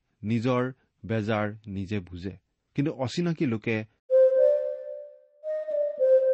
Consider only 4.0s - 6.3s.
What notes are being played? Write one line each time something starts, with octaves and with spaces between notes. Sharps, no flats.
C5
D5
D#5
D#5
D5
C5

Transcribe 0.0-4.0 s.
নিজৰ বেজাৰ নিজে বুজে কিন্তু অচিনাকি লোকে